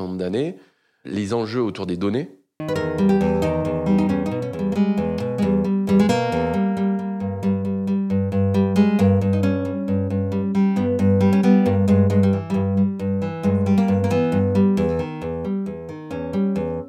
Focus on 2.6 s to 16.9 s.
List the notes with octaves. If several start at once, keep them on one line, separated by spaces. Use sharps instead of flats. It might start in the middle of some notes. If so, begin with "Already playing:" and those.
Already playing: D#3
B4
E2 A#4
G3
G4
E2
D#3 D#4
E2
G3
D#4
E2 C#4
D#4
B2
C#4
E2
G3
A#3
G3 G#3
E2
B2
G#3
E2 G3
G3
E2 G3
G#3
B2 A#3
E2
G3
G3
G3
G2
G2 G3
G3
G3
G2
G2
G3
G3 G#3
G2 A#3
G2
D#4
G3 C#4
G3
G2
G2
G3
G3
G2 B3
G2
G3
C#4
G3 B3
G2 A#3
G2 G#3
G2 G#3
G3
E3
G2 G3
G3
G2
E3
G2 G#3
G3
A#3
G2
A#3
E3 B3
G2
G3
E2
D#3
E2
G3
E2
D#3
E2 C#4
G3
E2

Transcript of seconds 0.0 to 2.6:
nombre d'années, les enjeux autour des données